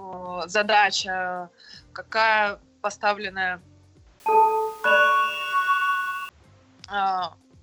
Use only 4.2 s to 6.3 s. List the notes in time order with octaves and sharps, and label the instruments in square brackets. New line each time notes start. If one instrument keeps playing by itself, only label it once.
[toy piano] A4 A5
[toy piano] D5 B5 [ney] C#6 [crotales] F#6 E7 F7